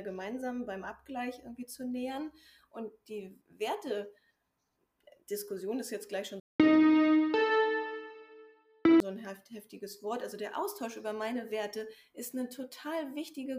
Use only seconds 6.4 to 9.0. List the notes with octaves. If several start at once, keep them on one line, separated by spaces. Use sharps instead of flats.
D#4
A4
E4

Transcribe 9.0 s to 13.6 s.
so ein heftiges Wort. Also der Austausch über meine Werte ist eine total wichtige